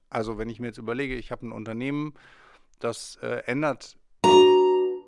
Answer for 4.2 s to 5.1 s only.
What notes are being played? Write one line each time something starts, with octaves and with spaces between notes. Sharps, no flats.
D4 F#4 B4 A#5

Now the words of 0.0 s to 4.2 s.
Also wenn ich mir jetzt überlege, ich habe ein Unternehmen, das äh, ändert